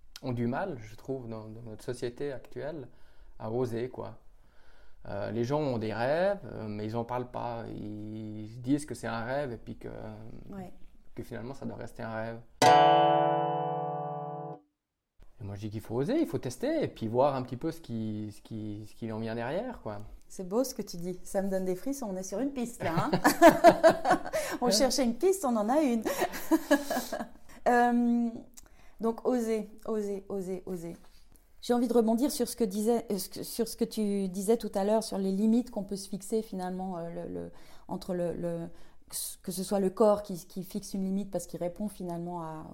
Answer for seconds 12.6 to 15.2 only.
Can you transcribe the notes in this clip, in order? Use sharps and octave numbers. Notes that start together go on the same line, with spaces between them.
D3 E3